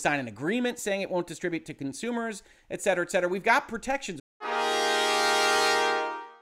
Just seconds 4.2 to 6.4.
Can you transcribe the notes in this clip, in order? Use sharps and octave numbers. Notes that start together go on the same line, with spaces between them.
A#3 D#4 F4 G4 G#4 A#4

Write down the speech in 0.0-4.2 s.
sign an agreement saying it won't distribute to consumers, et cetera, et cetera. We've got protections,